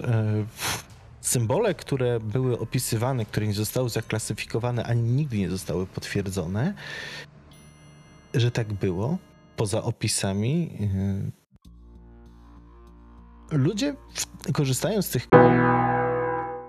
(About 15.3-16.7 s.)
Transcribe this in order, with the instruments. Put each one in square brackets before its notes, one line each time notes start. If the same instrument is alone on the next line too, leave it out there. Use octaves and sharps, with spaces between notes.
[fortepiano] B1 E3 B3